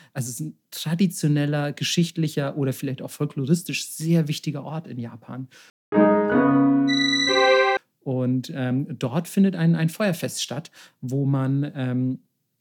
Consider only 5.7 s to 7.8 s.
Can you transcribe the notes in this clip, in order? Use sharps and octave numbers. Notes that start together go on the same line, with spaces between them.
G#3 D#4 G#4
C#3 B3 F#6
B6
G4 C5